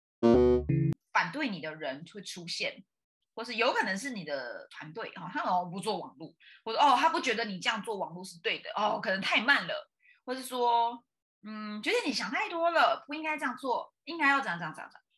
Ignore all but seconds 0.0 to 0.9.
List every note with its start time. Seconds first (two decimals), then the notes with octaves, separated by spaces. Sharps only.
0.23 A#2
0.33 D2 B2
0.69 C#3 E3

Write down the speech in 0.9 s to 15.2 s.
反对你的人会出现。或是有可能是你的团队哈，他哦不做网络，或者哦他不觉得你这样做网络是对的哦，可能太慢了，或是说嗯觉得你想太多了，不应该这样做，应该要怎样怎样怎样，